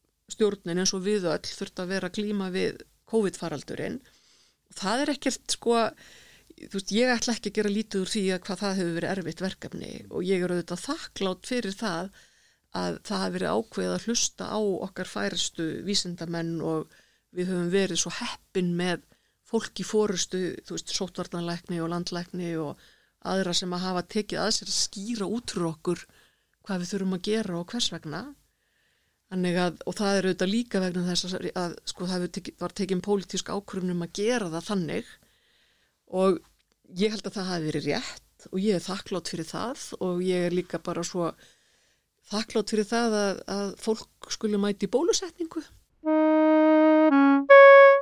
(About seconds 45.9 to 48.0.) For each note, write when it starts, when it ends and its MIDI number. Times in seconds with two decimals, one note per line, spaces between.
46.06 47.09 63
47.10 47.38 61
47.50 47.96 73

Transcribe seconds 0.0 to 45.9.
stjórnin eins og við öll þurft að vera klíma við COVID-faraldurinn. Og það er ekkert sko þú veist, ég ætla ekki að gera lítið úr því að hvað það hefur verið erfitt verkefni og ég er auðvitað þakklátt fyrir það að það hafi verið ákveð að hlusta á okkar færistu vísindamenn og við höfum verið svo heppin með fólk í fórustu, þú veist, sótvarnanlækni og landlækni og aðra sem að hafa tekið að sér að skýra út fyrir okkur hvað við þurfum að gera og hvers vegna. Að, og það er auðvitað líka vegna þess að, að sko það teki, var tekinn pólitísk ákvörunum að gera það þannig. Og ég held að það hafi verið rétt og ég er þakklátt fyrir það og ég er líka bara svo þakklátt fyrir það að, að fólk skulle mæti bólusetningu.